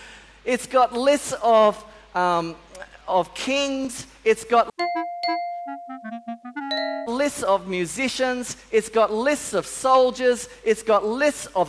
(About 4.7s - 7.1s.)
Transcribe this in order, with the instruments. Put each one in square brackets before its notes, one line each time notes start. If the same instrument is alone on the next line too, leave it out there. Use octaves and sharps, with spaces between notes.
[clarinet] F4 [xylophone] F5
[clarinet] E4
[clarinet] E4 [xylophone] F5
[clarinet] C#4
C4
A3
A#3
A#3
B3
D4
C#4
[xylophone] D#5
E5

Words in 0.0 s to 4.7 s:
It's got lists of um, of kings, it's got